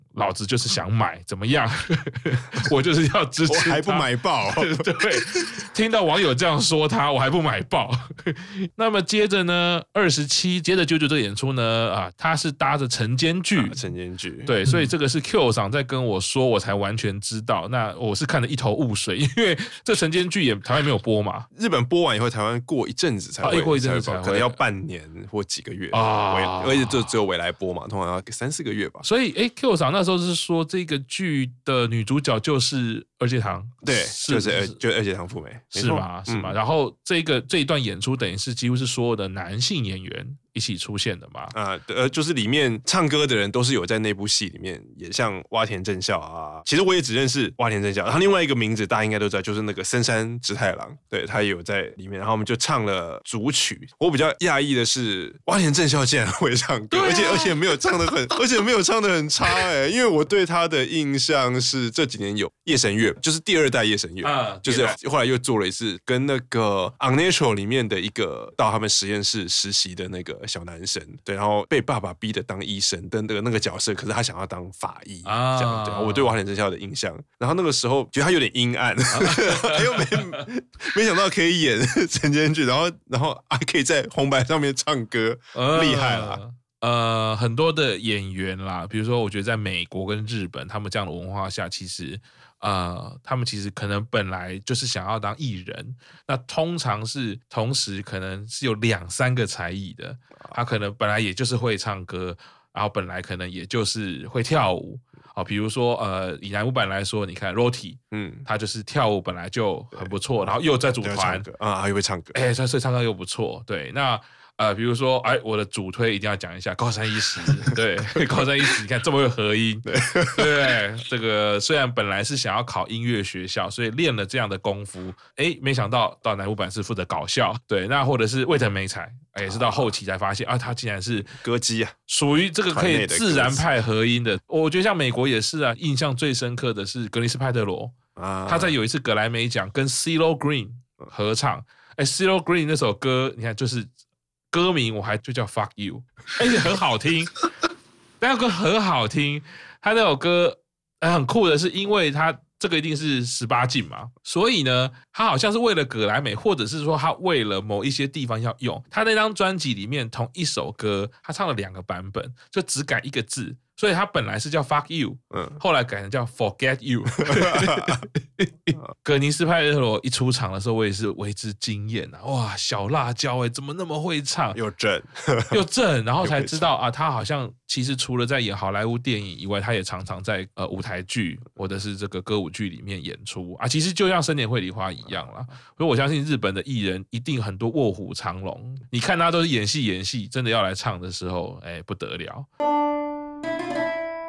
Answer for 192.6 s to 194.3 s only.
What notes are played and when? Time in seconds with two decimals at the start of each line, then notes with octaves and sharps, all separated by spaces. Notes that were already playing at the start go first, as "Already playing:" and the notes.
Already playing: D4
193.43 E4
193.59 F4
193.70 D4
193.75 E4